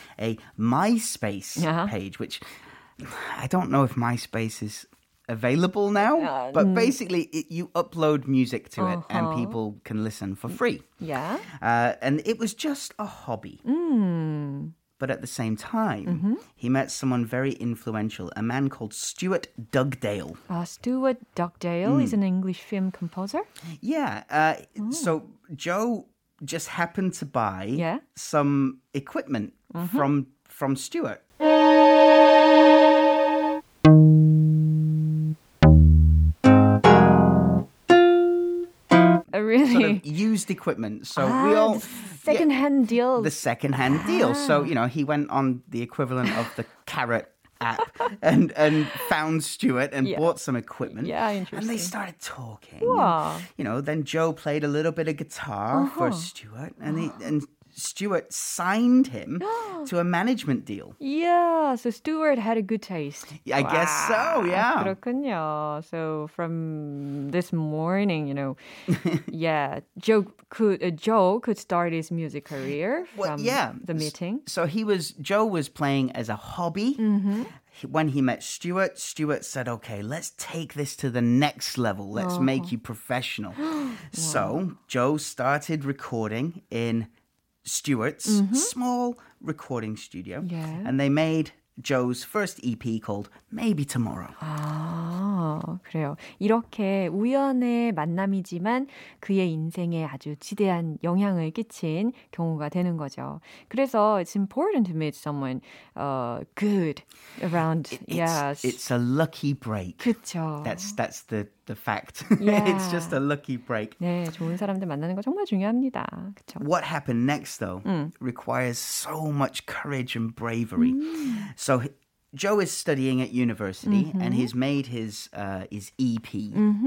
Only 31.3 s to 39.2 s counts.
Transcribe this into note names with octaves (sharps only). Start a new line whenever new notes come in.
D#4 C#5 D#5 A5
D#3
D#2
G#2 C4
C2 F2 G#3 F#4 G#4 A#4
F4
F3 D#4 E4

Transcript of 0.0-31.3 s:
a MySpace Yeah. page, which I don't know if MySpace is available now, Uh, but basically it, you upload music to it and Uh-huh. people can listen for free. yeah. Uh, and it was just a hobby. But at the same time, he met someone very influential, a man called Stuart Dugdale. Uh, Stuart Dugdale is an English film composer. Yeah. Uh, So Joe just happened to buy Yeah. some equipment from from Stuart.